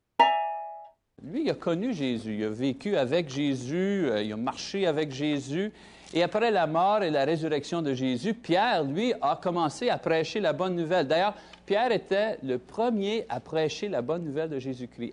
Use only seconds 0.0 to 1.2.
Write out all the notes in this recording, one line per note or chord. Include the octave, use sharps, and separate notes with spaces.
D5 E5 G#5 A#5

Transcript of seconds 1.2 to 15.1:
Lui, il a connu Jésus, il a vécu avec Jésus, euh, il a marché avec Jésus. Et après la mort et la résurrection de Jésus, Pierre, lui, a commencé à prêcher la bonne nouvelle. D'ailleurs, Pierre était le premier à prêcher la bonne nouvelle de Jésus-Christ.